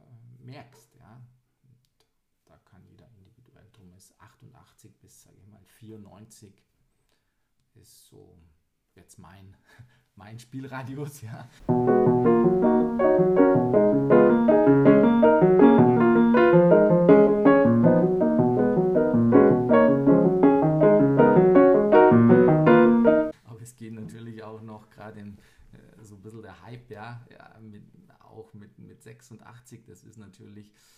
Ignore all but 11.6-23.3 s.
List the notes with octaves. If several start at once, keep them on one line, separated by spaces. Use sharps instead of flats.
B2
G#3 B3 F#4
B2
A#3 F4 A#4
F#3
A#3 D#4 F#4
A#3
D#4 F#4 C#5
F#3
C#4 F#4 A#4 C#5
B2
G#3 D#4
C#3
G#3 B3 F4 B4
A#3
D#4 G#4
C#3
G#3 C#4
A#3
D#4 A#4
F#3
A#3 C#4 G#4
B2
A#3 F4
A#3
F4 B4
F3
G#3 D#4 A#4
F3
G#3 C#4 G#4
G#3
C#4 G#4 C#5
A#2
F3 B3 D#4
F#3
A#3 D#4
B2
G#3 B3
F#3
B3 D#4 A#4
A#2
G#3 C#4 F#4 B4
B2
A#3 D#4 A#4 C#5
C#3
F3 G#3 C#4
F#3
C#4 G#4
D#3
G#3 D#4
C#3
G#3 B3 D#4 A#4
F#3
C#4 F#4 C#5
G#3
D#4 F#4 A#4
A#2
F#3 B3
D#3
A#3 F4 B4
A#3
D#4 A#4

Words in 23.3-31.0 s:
Aber es geht natürlich auch noch gerade äh, so ein bisschen der Hype, ja, ja mit, auch mit, mit 86, das ist natürlich